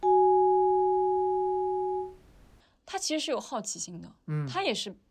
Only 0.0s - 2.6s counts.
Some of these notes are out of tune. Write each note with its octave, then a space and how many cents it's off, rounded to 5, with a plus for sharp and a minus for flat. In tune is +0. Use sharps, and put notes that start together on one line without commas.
F#4 +15 G#5 +0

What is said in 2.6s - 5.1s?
他其实是有好奇心的，嗯，他也是